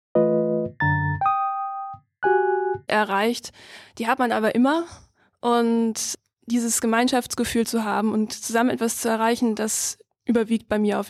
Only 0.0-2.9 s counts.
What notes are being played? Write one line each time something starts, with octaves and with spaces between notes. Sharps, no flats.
E3 A3 F4 B4 D#5
F#2 D3 A#5 A6
G5 D#6
F#4 G4 G#5 F#6